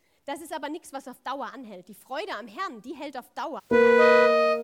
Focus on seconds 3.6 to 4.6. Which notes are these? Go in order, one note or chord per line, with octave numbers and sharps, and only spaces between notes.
A#3 B4
D#5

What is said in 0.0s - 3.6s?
Das ist aber nichts, was auf Dauer anhält. Die Freude am Herrn, die hält auf Dauer.